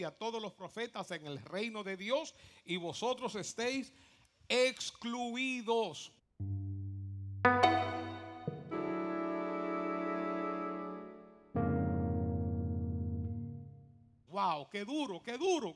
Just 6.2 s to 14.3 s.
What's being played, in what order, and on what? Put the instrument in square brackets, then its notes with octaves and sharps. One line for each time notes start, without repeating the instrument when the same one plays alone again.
[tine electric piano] G2
[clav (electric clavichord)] B3
[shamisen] E4 B4 F#5
[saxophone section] F#3 A3 D4 E4 G#4
[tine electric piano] F2 G#2 C#3 A#3